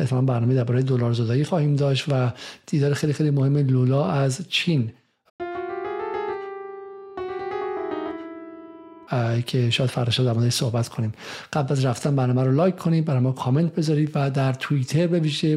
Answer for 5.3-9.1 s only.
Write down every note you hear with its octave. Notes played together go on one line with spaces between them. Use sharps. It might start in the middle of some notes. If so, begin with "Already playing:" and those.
F4
F#4
G4
G#4
A4
G#4
G4
F#4
G4
G4
G#4
F#4
E4
D#4
E4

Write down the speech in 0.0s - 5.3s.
احتمالاً برنامه درباره دلار زدایی خواهیم داشت و دیدار خیلی خیلی مهم لولا از چین.